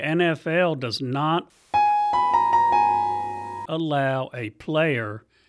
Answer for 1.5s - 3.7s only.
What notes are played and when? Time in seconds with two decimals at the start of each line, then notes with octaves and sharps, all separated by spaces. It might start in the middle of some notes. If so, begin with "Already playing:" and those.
1.74 G#5
2.13 B5
2.34 A#5
2.53 A#5
2.72 G#5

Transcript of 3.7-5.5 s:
allow a player